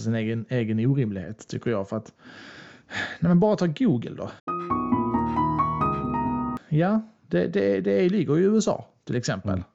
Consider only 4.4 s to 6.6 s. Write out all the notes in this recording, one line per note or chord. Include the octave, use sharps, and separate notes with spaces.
F3 D#6
B1 C#6
A#2 B5
D#2 A#5
D#3 B5
D#3 C#6
C#2 D#6
B2
A#5
B2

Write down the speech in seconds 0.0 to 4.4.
sin egen, egen orimlighet tycker jag. För att, nej, men bara ta Google då.